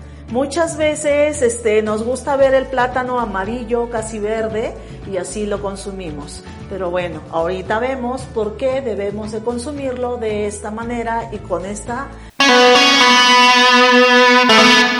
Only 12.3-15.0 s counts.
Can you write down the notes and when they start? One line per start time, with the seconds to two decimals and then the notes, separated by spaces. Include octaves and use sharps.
12.40 C#4
12.49 B3
12.75 C#4
13.00 B3
14.49 A3
14.58 B3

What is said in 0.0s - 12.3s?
Muchas veces este, nos gusta ver el plátano amarillo, casi verde, y así lo consumimos. Pero bueno, ahorita vemos por qué debemos de consumirlo de esta manera y con esta